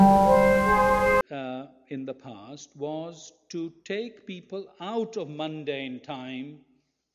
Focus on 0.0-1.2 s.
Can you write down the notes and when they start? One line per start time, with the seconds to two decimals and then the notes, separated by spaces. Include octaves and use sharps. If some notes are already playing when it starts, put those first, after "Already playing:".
Already playing: G3
0.26 C5
0.62 G#4
1.00 C5